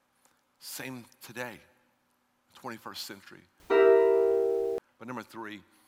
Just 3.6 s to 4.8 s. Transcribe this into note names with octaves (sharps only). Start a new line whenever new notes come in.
E4 G4 A#4 E5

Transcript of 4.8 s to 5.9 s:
But number three